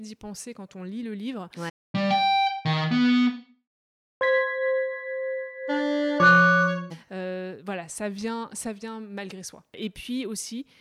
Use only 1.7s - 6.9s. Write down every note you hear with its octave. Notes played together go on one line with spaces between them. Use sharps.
G3
G5
D#3
B3
C5 G#6 B6
D4
F3 C#5 D6 F#6